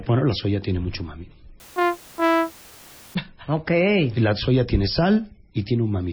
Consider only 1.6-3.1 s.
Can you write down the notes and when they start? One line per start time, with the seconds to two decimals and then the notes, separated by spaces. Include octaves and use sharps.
1.77 F4
2.19 E4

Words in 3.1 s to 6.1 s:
Ok. La soya tiene sal y tiene umami.